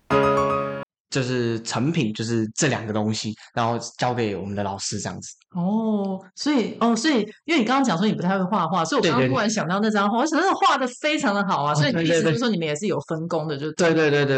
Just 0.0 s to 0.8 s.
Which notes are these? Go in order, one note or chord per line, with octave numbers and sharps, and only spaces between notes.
C#3 G#3 C#4 D#6
D#6
C#6
D#6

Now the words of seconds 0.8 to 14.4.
就是成品就是这两个东西，然后交给我们的老师这样子。哦，所以哦，所以因为你刚刚讲说你不太会画画，所以我刚刚突然想到那张画，我想那画的非常的好啊。所以你意思就是说你们也是有分工的，就对对对对。